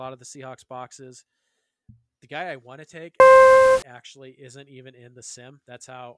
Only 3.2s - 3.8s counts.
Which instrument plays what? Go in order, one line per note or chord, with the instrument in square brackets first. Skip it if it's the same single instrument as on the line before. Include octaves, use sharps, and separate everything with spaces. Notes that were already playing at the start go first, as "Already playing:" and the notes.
Already playing: [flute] C5